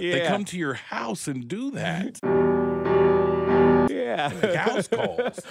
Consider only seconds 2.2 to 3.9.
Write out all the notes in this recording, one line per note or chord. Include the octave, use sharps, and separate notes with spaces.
E2 B2 G3
E2 B2 G3
E2 B2 G3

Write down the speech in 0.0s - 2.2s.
They come to your house and do that.